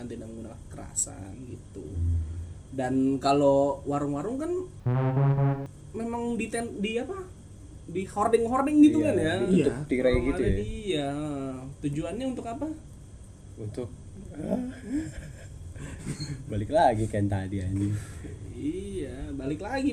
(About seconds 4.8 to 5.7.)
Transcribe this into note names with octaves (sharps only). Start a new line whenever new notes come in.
B2
C3
C#3
C#3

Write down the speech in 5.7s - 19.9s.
memang di ten, di apa? Di hoarding hoarding gitu Iya, kan ya? Iya. Tutup tirai gitu ya. iya. Tujuannya untuk apa? Untuk balik lagi kan tadi anjing. iya balik lagi.